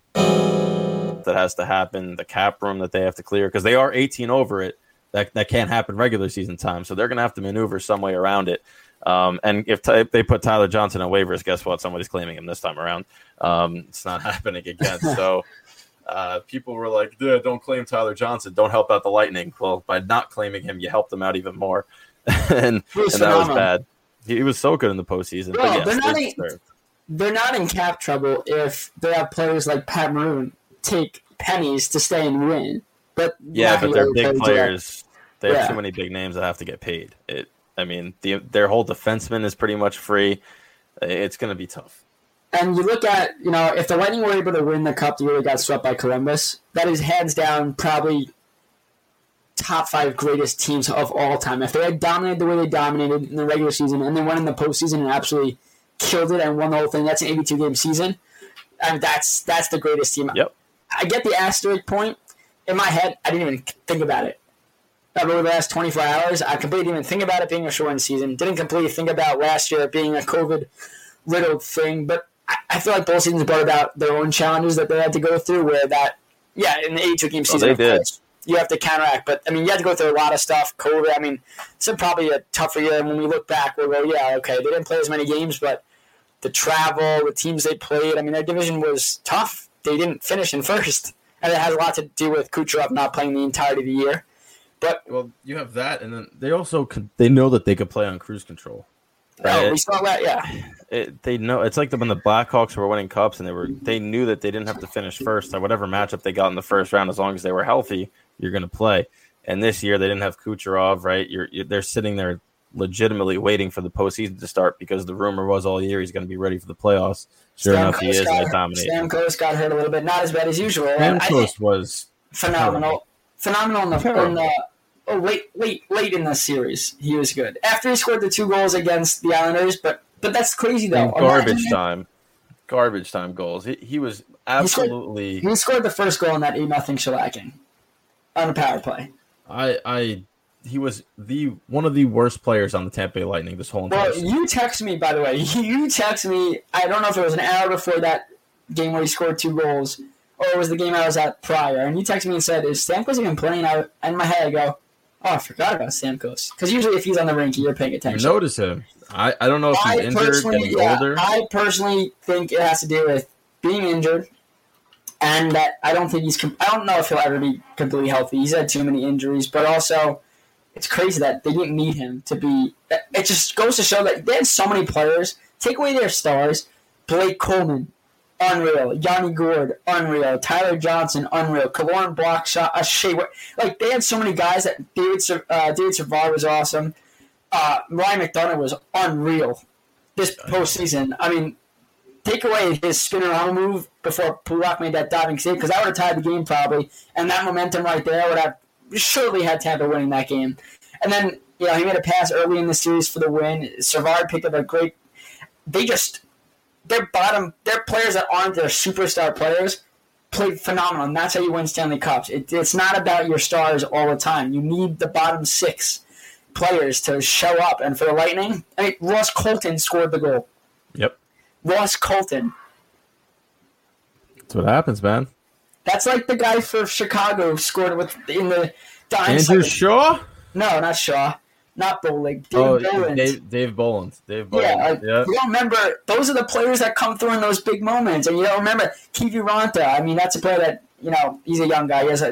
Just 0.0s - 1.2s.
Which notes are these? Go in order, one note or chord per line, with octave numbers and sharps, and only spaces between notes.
G#2 E3 F#3 G3 C4 G#4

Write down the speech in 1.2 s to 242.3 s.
that has to happen, the cap room that they have to clear because they are 18 over it that that can't happen regular season time. So they're going to have to maneuver some way around it. Um, and if, t- if, they put Tyler Johnson on waivers, guess what? Somebody's claiming him this time around. Um, it's not happening again. So uh, people were like, "Don't claim Tyler Johnson. Don't help out the Lightning." Well, by not claiming him, you helped them out even more, and, and that was bad. He, he, was so good in the postseason. Bro, yes, they're, not in, they're not in cap trouble if they have players like Pat Maroon take pennies to stay and win. But yeah, but they're big players. They have Yeah. too many big names that have to get paid. It. I mean, the, their whole defenseman is pretty much free. It's going to be tough. And you look at, you know, if the Lightning were able to win the cup, the year they got swept by Columbus. That is hands down probably top five greatest teams of all time. If they had dominated the way they dominated in the regular season and then went in the postseason and absolutely killed it and won the whole thing, that's an 82 game season. And that's that's the greatest team. Yep. I get the asterisk point. In my head, I didn't even think about it. Over the last 24 hours, I completely didn't even think about it being a shortened season. Didn't completely think about last year being a COVID riddled thing. But I, I feel like both seasons brought about their own challenges that they had to go through. Where that, yeah, in the 82 game Oh, season, did. course, you have to counteract. But I mean, you had to go through a lot of stuff. COVID. I mean, it's probably a tougher year. And when we look back, we'll go, yeah, okay, they didn't play as many games, but the travel, the teams they played. I mean, their division was tough. They didn't finish in first, and it has a lot to do with Kucherov not playing the entirety of the year. But Well, you have that, and then they also could, they know that they could play on cruise control. oh, we saw that. Yeah, It, they know it's like the, when the Blackhawks were winning cups, and they were they knew that they didn't have to finish first. Like whatever matchup they got in the first round, as long as they were healthy, you're going to play. And this year they didn't have Kucherov, right? You're, you're they're sitting there legitimately waiting for the postseason to start because the rumor was all year he's going to be ready for the playoffs. Sure enough, he is, and dominates. Stamkos got hurt a little bit, not as bad as usual. and Stamkos was phenomenal, phenomenal in the, in the oh, late, late, late in the series. He was good after he scored the two goals against the Islanders. But but that's crazy though. in garbage time, garbage time goals. He, he was absolutely. He scored the first goal in that eight nothing shellacking on a power play. I I he was the one of the worst players on the Tampa Bay Lightning this whole entire Well, season. you text me by the way. You text me. I don't know if it was an hour before that game where he scored two goals, or it was the game I was at prior. And you texted me and said, "Is Stamkos even playing?" I, in my head, I go, "Oh, I forgot about Stamkos." Because usually, if he's on the rink, you're paying You attention. notice him. I, I don't know if he's I injured, getting yeah, older. I personally think it has to do with being injured, and that I don't think he's. I don't know if he'll ever be completely healthy. He's had too many injuries, but also it's crazy that they didn't need him to be. It just goes to show that they had so many players. Take away their stars, Blake Coleman, unreal. Yanni Gourde, unreal. Tyler Johnson, unreal. Killorn block shot, a Shea. Like they had so many guys that David uh, David Savard was awesome. Uh, Ryan McDonagh was unreal this postseason. I mean, take away his spinner move before Pulock made that diving save because that would have tied the game probably, and that momentum right there would have surely had Tampa winning that game. And then you know he made a pass early in the series for the win. Savard picked up a great. They just their bottom their players that aren't their superstar players played phenomenal, and that's how you win Stanley Cups. It, it's not about your stars all the time. You need the bottom six players to show up. And for the Lightning, I mean, Ross Colton scored the goal. Yep, Ross Colton. that's what happens, man. That's like the guy for Chicago scored with in the dying Andrew second. Shaw. No, not Shaw. Not Bowling. Dave Oh, Bolland. Dave, Dave Bolland. Dave Bolland. Yeah, like, yeah. you don't remember those are the players that come through in those big moments, and you don't remember Kiviranta. I mean, that's a player that you know he's a young guy; he has a